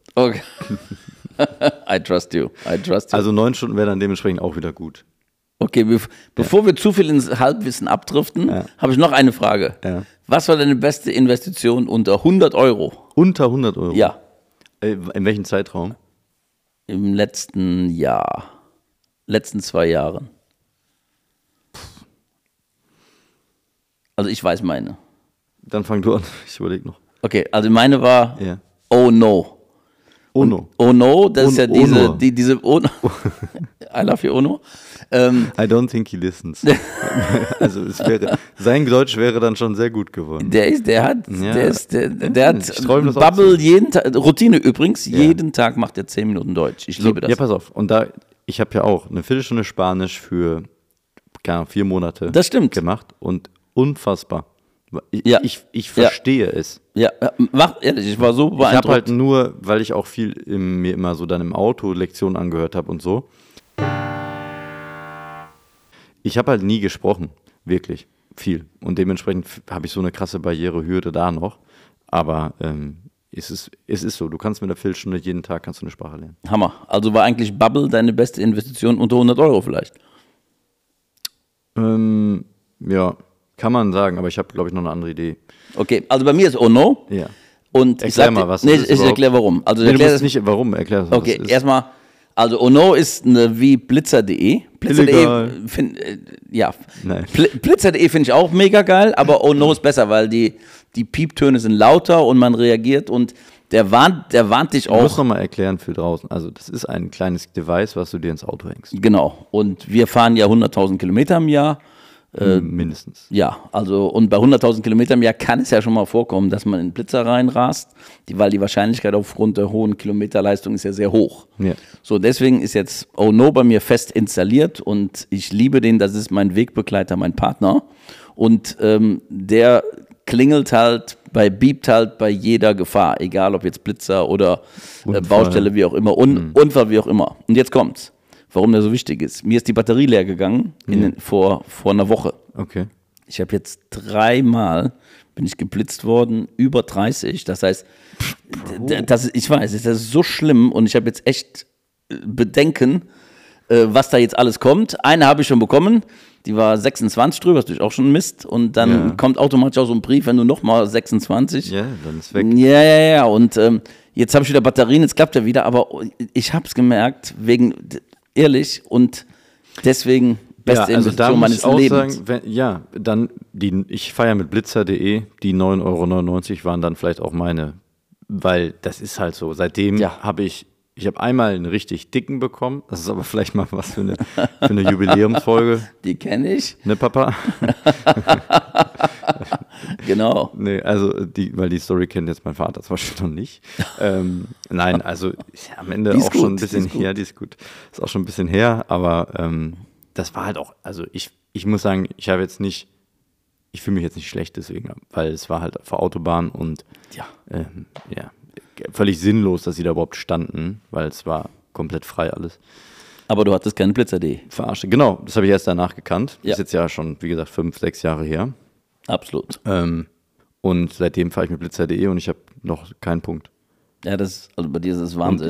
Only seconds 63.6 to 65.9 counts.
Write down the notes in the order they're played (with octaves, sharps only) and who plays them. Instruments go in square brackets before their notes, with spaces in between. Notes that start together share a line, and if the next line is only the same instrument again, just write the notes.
[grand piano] D#2 D4 [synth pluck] G#2 C#3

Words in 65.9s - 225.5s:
ich habe halt nie gesprochen, wirklich viel. Und dementsprechend habe ich so eine krasse Barrierehürde da noch. Aber ähm, es, ist, es ist so, du kannst mit einer Viertelstunde jeden Tag kannst du eine Sprache lernen. Hammer. Also war eigentlich Bubble deine beste Investition unter 100 Euro vielleicht? Ähm, ja, kann man sagen, aber ich habe, glaube ich, noch eine andere Idee. Okay, also bei mir ist Oh no. Ja. Und ich Erklär sag mal, was nee, ist ich, ich erkläre warum. Also Nee, du musst das- nicht, warum, erklär was Okay, erstmal, also Ono ist eine wie blitzer.de. Blitzer.de, Illegal. find, äh, ja, blitzer.de finde ich auch mega geil, aber Ono ist besser, weil die, die Pieptöne sind lauter und man reagiert und der warnt, der warnt dich auch. noch mal erklären für draußen. Also das ist ein kleines Device, was du dir ins Auto hängst. Genau. Und wir fahren ja 100.000 Kilometer im Jahr. Äh, Mindestens. Ja, also und bei 100.000 Kilometern im Jahr kann es ja schon mal vorkommen, dass man in Blitzer reinrast, die, weil die Wahrscheinlichkeit aufgrund der hohen Kilometerleistung ist ja sehr hoch. Ja. So, deswegen ist jetzt Oh No bei mir fest installiert und ich liebe den, das ist mein Wegbegleiter, mein Partner. Und ähm, der klingelt halt bei, biebt halt bei jeder Gefahr, egal ob jetzt Blitzer oder äh. Baustelle, wie auch immer, Un Unfall, wie auch immer. Und jetzt kommt's, warum der so wichtig ist. Mir ist die Batterie leer gegangen in, den- vor, vor einer Woche. Okay. Ich habe jetzt dreimal bin ich geblitzt worden, über 30. Das heißt, das, ich weiß, das ist so schlimm und ich habe jetzt echt äh, Bedenken, äh, was da jetzt alles kommt. Eine habe ich schon bekommen, die war 26 drüber, ist natürlich auch schon Mist. Und dann Ja. kommt automatisch auch so ein Brief, wenn du nochmal 26. Ja, dann ist weg. Ja, ja, ja. Und ähm, jetzt habe ich wieder Batterien, jetzt klappt er wieder, aber ich habe es gemerkt, wegen, ehrlich, und deswegen beste ja, also da Investition meines ich auch Lebens. sagen, wenn, ja, dann, die, ich feiere mit blitzer.de, die 9,99 Euro waren dann vielleicht auch meine, weil das ist halt so. Seitdem Ja. habe ich, ich habe einmal einen richtig dicken bekommen, das ist aber vielleicht mal was für eine, für eine Jubiläumsfolge, Die kenne ich, ne Papa? genau. Nee, also die, weil die Story kennt jetzt mein Vater zum Beispiel noch nicht. ähm, nein, also ist ja am Ende Die ist auch schon ein gut, die bisschen gut. her, die ist gut. Ist auch schon ein bisschen her, aber ähm, das war halt auch, also ich, ich muss sagen, ich habe jetzt nicht, ich fühle mich jetzt nicht schlecht deswegen, weil es war halt auf der Autobahn und Ja. ähm, ja, völlig sinnlos, dass sie da überhaupt standen, weil es war komplett frei alles. Aber du hattest keine Blitzer.de. Verarsche. Genau, das habe ich erst danach gekannt. Ja. Ist jetzt ja schon, wie gesagt, fünf, sechs Jahre her. Absolut. Ähm, und seitdem fahre ich mit blitzer.de und ich habe noch keinen Punkt. Ja, das, also bei dir ist das Und Wahnsinn.